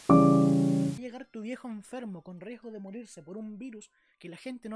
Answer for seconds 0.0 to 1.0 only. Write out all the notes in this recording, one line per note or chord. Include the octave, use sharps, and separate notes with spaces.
C#3 E3 G3 C#4 D5 D6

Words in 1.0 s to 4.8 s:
llegar tu viejo enfermo con riesgo de morirse por un virus que la gente no